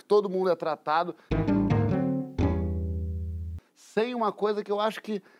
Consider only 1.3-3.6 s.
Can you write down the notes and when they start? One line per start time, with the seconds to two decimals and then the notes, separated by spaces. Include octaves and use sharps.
1.31 G#1 D#3 E3
1.47 A1 G3 D4
1.70 D2 G#2 D3 A#3
1.89 D3 F#3 C4
2.38 E2 G2 C#4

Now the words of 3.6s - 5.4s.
sem uma coisa que eu acho que,